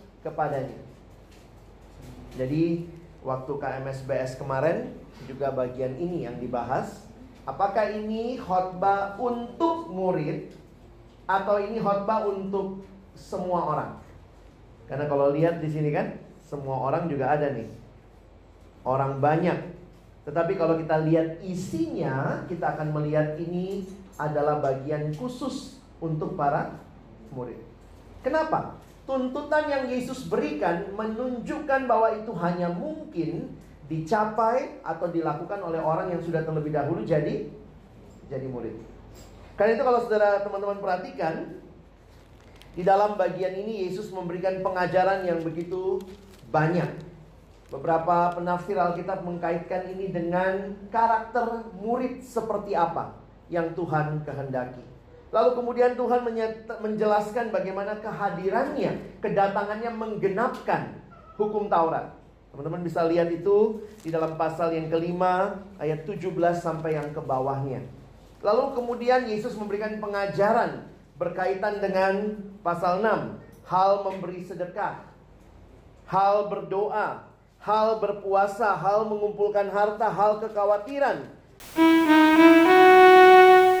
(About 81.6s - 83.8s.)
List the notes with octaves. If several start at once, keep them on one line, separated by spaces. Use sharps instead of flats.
E4
D#4
E4
F#4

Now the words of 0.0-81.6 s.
kepadanya. Jadi waktu KMSBS kemarin juga bagian ini yang dibahas. Apakah ini khotbah untuk murid atau ini khotbah untuk semua orang? Karena kalau lihat di sini kan semua orang juga ada nih. Orang banyak. Tetapi kalau kita lihat isinya, kita akan melihat ini adalah bagian khusus untuk para murid. Kenapa? Tuntutan yang Yesus berikan menunjukkan bahwa itu hanya mungkin dicapai atau dilakukan oleh orang yang sudah terlebih dahulu jadi jadi murid. Karena itu kalau saudara teman-teman perhatikan di dalam bagian ini Yesus memberikan pengajaran yang begitu banyak. Beberapa penafsir Alkitab mengkaitkan ini dengan karakter murid seperti apa yang Tuhan kehendaki. Lalu kemudian Tuhan menjelaskan bagaimana kehadirannya, kedatangannya menggenapkan hukum Taurat. Teman-teman bisa lihat itu di dalam pasal yang kelima ayat 17 sampai yang ke bawahnya. Lalu kemudian Yesus memberikan pengajaran berkaitan dengan pasal 6, hal memberi sedekah hal berdoa, hal berpuasa, hal mengumpulkan harta, hal kekhawatiran.